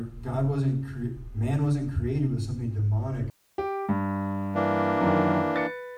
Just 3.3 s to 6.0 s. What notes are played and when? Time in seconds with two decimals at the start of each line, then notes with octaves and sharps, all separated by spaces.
3.58 G4
3.89 G2
4.55 E3 A#3 D4
5.01 F#2 D#3
5.55 B4 A6 C#7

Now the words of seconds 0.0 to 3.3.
God wasn't, cre- man wasn't created with something demonic